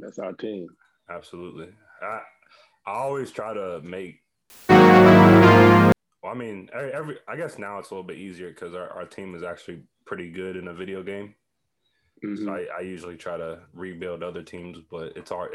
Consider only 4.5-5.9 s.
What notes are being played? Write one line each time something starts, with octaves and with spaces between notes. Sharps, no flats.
G#2 D#3 F#3 A#3 F#4
E4
G#2 F3 A#3 F4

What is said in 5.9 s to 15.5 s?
Well, I mean, every I guess now it's a little bit easier because our, our team is actually pretty good in a video game. Mm-hmm. So I, I usually try to rebuild other teams, but it's hard.